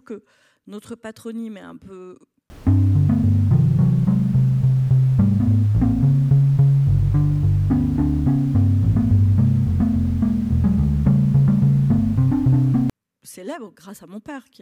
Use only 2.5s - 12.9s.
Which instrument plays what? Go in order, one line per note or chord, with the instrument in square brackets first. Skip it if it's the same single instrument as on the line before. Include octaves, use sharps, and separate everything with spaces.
[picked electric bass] G2 C4 D4
D3
A3 B3
G2
C3 D#3 F3
C3 E3 F#3
C3 F#3 G#3
C3
C3
C3
G#2 G3 A3
A3 B3
G#2
A1
A#3 C4
C#3
C#3
C#3
G1
D3
G1
D2 B3 C#4
D2 C4 D4
C#3 B3 C#4
G2 A#3 C4
A1
A3 B3
G2
C3 G#3 A#3
F1
A3 B3
F1
E1 G#3 A#3
E1
F#3 G#3
D2
C#3 G3 A3
C#3
G3 A3
C#3
G1 A3 B3
C3
C4 D4
C3
C4 D4
A#3 C4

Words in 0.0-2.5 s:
que notre patronyme est un peu